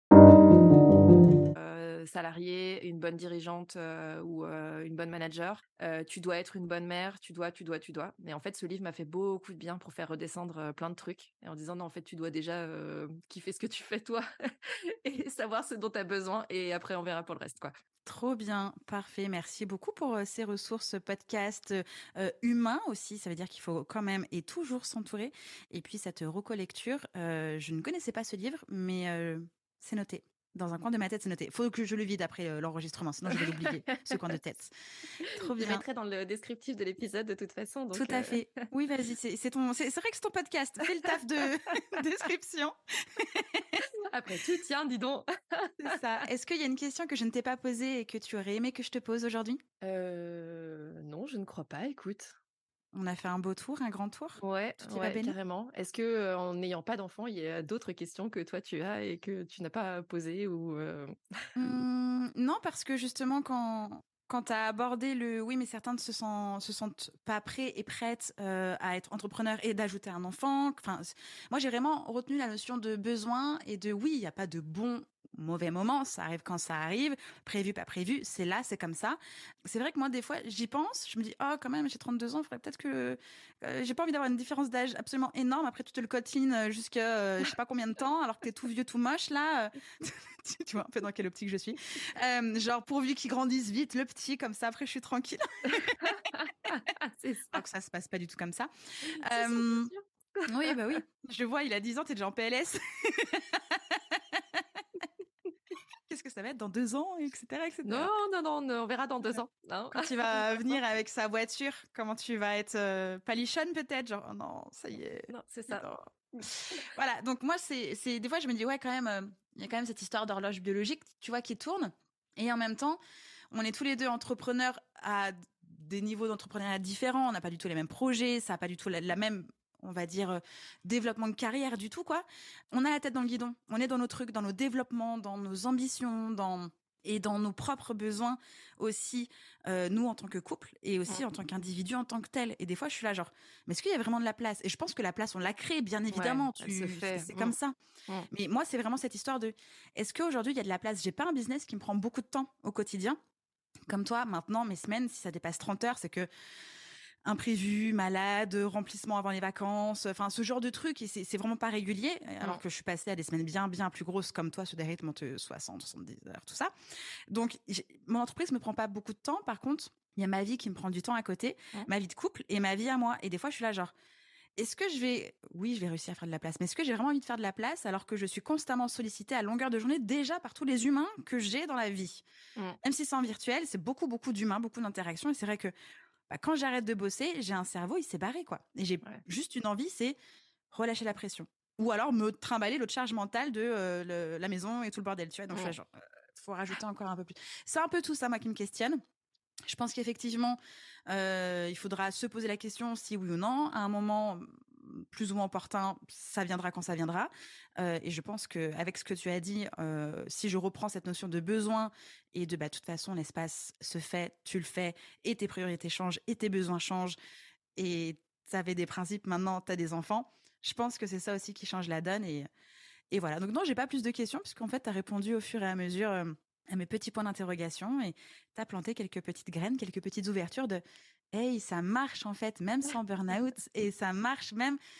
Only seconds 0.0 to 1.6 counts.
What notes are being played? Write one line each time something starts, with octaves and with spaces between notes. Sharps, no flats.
G2 D#4
G2
F3
D3
G2
F3
D3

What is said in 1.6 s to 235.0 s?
salariée, une bonne dirigeante ou une bonne manager. Tu dois être une bonne mère, tu dois, tu dois, tu dois. Mais en fait, ce livre m'a fait beaucoup de bien pour faire redescendre plein de trucs en disant non, en fait, tu dois déjà kiffer ce que tu fais toi et savoir ce dont tu as besoin et après on verra pour le reste quoi. Trop bien, parfait. Merci beaucoup pour ces ressources podcast humains aussi. Ça veut dire qu'il faut quand même et toujours s'entourer. Et puis cette recollecture, euh, je ne connaissais pas ce livre, mais euh, c'est noté. Dans un coin de ma tête, c'est noté. Faut que je le vide après euh, l'enregistrement, sinon je vais l'oublier, ce coin de tête. Trop Je bien. mettrai dans le descriptif de l'épisode de toute façon. donc, Tout à fait. Oui, vas-y, c'est ton, c'est vrai que c'est ton podcast. Fais le taf de description. Après tout, tiens, dis donc. C'est ça. Est-ce qu'il y a une question que je ne t'ai pas posée et que tu aurais aimé que je te pose aujourd'hui? Non, je ne crois pas. Écoute. On a fait un beau tour, un grand tour. Ouais, ouais, carrément. Est-ce que euh, en n'ayant pas d'enfant, il y a d'autres questions que toi tu as et que tu n'as pas posées ou euh, Hum, non, parce que justement, quand, quand tu as abordé le oui, mais certains ne se, sentent, se sentent pas prêts et prêtes euh, à être entrepreneurs et d'ajouter un enfant. Enfin, moi, j'ai vraiment retenu la notion de besoin et de oui, il n'y a pas de bon mauvais moment, ça arrive quand ça arrive, prévu, pas prévu, c'est là, c'est comme ça. C'est vrai que moi, des fois, j'y pense, je me dis, oh, quand même, j'ai 32 ans, il faudrait peut-être que... euh, j'ai pas envie d'avoir une différence d'âge absolument énorme, après tu te le cotines jusqu'à euh, je sais pas combien de temps, alors que t'es tout vieux, tout moche, là. euh, tu- vois un peu dans quelle optique je suis. Euh, genre, pourvu qu'il grandisse vite, le petit, comme ça, après, je suis tranquille. c'est ça. Que ça se passe pas du tout comme ça. Euh, sûr. oui, bah oui. Je vois, il a 10 ans, t'es déjà en PLS. Ça va être dans deux ans, etc. etc. Non, non, non, on verra dans deux ans. hein. Quand il va venir avec sa voiture, comment tu vas être euh, palichonne peut-être? Genre, oh non, ça y est. Non, c'est ça. Voilà, donc moi, c'est, c'est des fois, je me dis, ouais, quand même, euh, il y a quand même cette histoire d'horloge biologique, tu vois, qui tourne. Et en même temps, on est tous les deux entrepreneurs à des niveaux d'entrepreneuriat différents. On n'a pas du tout les mêmes projets, ça n'a pas du tout la, la même, on va dire, euh, développement de carrière du tout, quoi. On a la tête dans le guidon. On est dans nos trucs, dans nos développements, dans nos ambitions, dans et dans nos propres besoins aussi, euh, nous en tant que couple et aussi en tant qu'individu en tant que tel. Et des fois, je suis là genre, mais est-ce qu'il y a vraiment de la place? Et je pense que la place, on l'a créée, bien évidemment. elle tu, c'est Mm. comme ça. Mais moi, c'est vraiment cette histoire de, est-ce qu'aujourd'hui il y a de la place? J'ai pas un business qui me prend beaucoup de temps au quotidien. Comme toi, maintenant, mes semaines, si ça dépasse 30 heures, c'est que imprévu, malade, remplissement avant les vacances, enfin ce genre de trucs, et c'est vraiment pas régulier, alors Mm. que je suis passée à des semaines bien, bien plus grosses comme toi, sur des rythmes de 60, 70 heures, tout ça. Donc, mon entreprise me prend pas beaucoup de temps, par contre, il y a ma vie qui me prend du temps à côté, ma vie de couple et ma vie à moi. Et des fois, je suis là genre, est-ce que je vais, oui, je vais réussir à faire de la place, mais est-ce que j'ai vraiment envie de faire de la place alors que je suis constamment sollicitée à longueur de journée déjà par tous les humains que j'ai dans la vie? Mm. Même si c'est en virtuel, c'est beaucoup, beaucoup d'humains, beaucoup d'interactions. Et c'est vrai que bah, quand j'arrête de bosser, j'ai un cerveau, il s'est barré, quoi. Et j'ai Ouais. juste une envie, c'est relâcher la pression. Ou alors me trimballer l'autre charge mentale de euh, le- la maison et tout le bordel, tu vois. Donc, je genre, euh, faut rajouter encore un peu plus. C'est un peu tout ça, moi, qui me questionne. Je pense qu'effectivement, euh, il faudra se poser la question si oui ou non. À un moment plus ou moins opportun, ça viendra quand ça viendra. Euh, et je pense que avec ce que tu as dit, euh, si je reprends cette notion de besoin et de bah toute façon l'espace se fait, tu le fais, et tes priorités changent, et tes besoins changent, et tu avais des principes, maintenant tu as des enfants. Je pense que c'est ça aussi qui change la donne. Et, et voilà. Donc non, j'ai pas plus de questions, puisqu'en fait, tu as répondu au fur et à mesure euh, à mes petits points d'interrogation, et tu as planté quelques petites graines, quelques petites ouvertures de Hey, ça marche en fait, même sans burn-out, et ça marche même